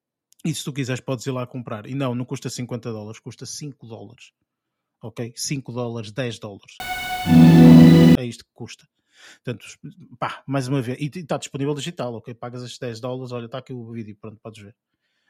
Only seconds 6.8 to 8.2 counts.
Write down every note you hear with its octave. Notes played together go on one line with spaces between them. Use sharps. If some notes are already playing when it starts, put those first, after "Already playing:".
Already playing: F#5
F#2 E3 B3 A5
B5
B5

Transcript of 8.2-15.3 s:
É isto que custa. Portanto, pá, mais uma vez. E está disponível digital, ok? Pagas estes 10 dólares, olha, está aqui o vídeo, pronto, podes ver